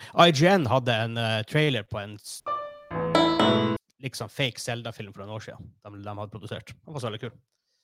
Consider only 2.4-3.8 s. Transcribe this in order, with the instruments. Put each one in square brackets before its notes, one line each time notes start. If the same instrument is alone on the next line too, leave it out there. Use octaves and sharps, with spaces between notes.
[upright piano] D5 D6
A1 E2
[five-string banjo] E4
[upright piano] G#2 B2 A3 [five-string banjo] E4